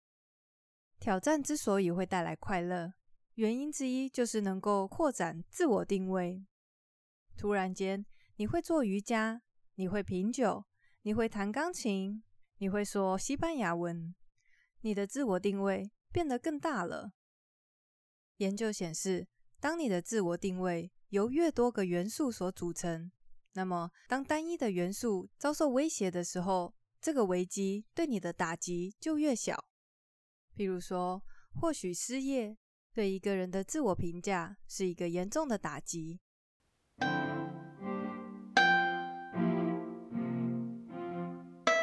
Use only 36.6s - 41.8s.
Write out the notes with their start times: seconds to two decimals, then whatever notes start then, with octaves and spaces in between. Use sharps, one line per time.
37.01 D3 F3 C4 E4 G5
37.79 G3 A#3 D4 G4 C5
38.56 F3 C4 F4 G5
39.34 F3 A#3 E4 G4
40.12 C3 F3 A#3
40.90 F3 C4 F4
41.67 E5